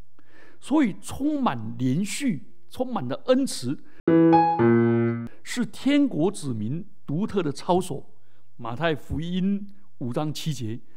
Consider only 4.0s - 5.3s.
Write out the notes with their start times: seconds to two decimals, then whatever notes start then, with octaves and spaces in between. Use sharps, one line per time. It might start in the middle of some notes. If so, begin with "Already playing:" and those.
4.07 E3
4.33 G#5
4.59 A#2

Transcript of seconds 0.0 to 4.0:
所以，充满连续、充满的恩慈，